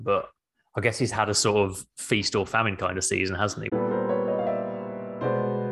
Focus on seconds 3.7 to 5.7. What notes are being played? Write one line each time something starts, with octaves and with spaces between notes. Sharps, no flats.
A#2 G3 B3 A4 B4
A#4 C5
B4 C#5
C#5 D#5
F5
D5 E5
B2 G#3 B3 C5 D5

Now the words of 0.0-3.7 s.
But I guess he's had a sort of feast or famine kind of season, hasn't he?